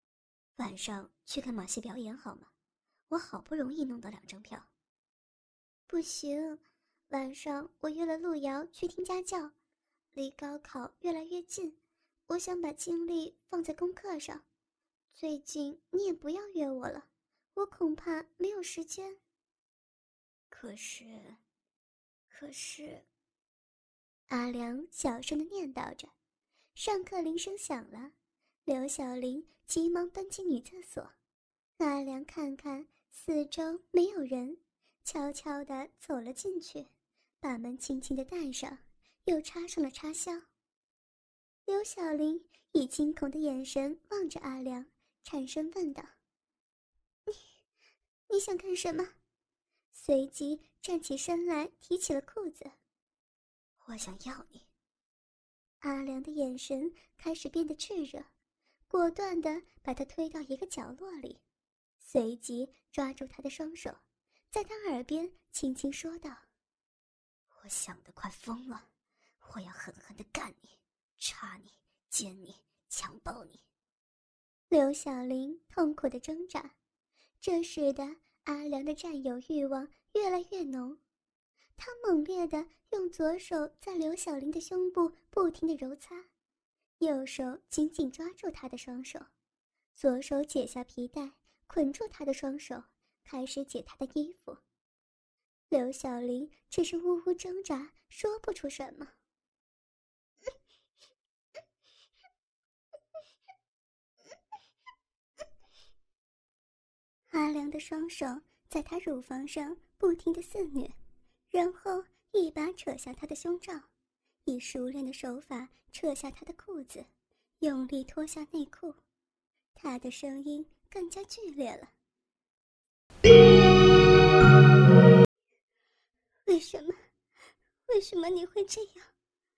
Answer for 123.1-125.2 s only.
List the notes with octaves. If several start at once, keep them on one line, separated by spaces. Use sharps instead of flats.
G1 C#3 F#4 G4 A4 A#4 D#6 F#6
D#3
C#3 G#3 F6
C3 F#3 A#4 D#5